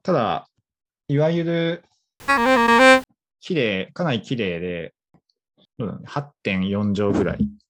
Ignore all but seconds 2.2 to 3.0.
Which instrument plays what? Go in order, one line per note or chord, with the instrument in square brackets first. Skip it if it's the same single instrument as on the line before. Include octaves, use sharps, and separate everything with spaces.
[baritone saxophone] C#4
A#3
C4
A#3
A#3
C4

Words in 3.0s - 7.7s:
綺麗、かなり綺麗で、そうだね8.4畳ぐらい。